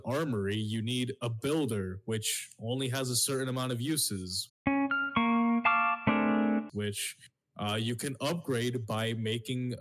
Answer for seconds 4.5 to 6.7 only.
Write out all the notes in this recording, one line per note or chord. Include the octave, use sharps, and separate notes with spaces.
C#4
F6
A#3 C#6
F5 A5 C#6 D6 F6
A3 C4 D4 G#4 A#4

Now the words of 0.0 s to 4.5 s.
armory you need a builder which only has a certain amount of uses